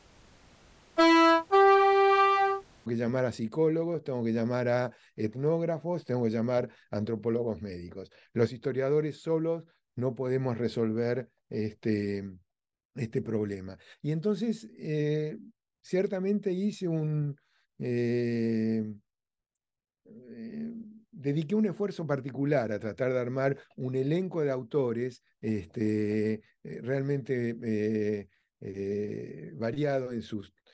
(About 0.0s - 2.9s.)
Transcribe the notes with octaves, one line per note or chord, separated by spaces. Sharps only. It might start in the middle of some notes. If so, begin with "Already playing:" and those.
E4
G4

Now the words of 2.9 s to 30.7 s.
que llamar a psicólogos, tengo que llamar a etnógrafos, tengo que llamar a antropólogos médicos. Los historiadores solos no podemos resolver este, este problema. Y entonces, eh, ciertamente hice un... Eh, dediqué un esfuerzo particular a tratar de armar un elenco de autores este, realmente variado en sus,